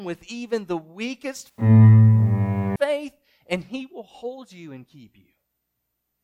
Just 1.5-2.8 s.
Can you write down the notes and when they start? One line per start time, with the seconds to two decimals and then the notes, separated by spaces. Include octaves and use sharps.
1.60 A2
2.17 G2